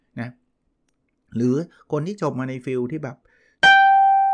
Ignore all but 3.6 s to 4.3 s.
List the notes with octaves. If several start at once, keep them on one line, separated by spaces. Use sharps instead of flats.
G5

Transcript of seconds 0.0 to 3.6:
นะหรือ คนที่จบมาใน field ที่แบบ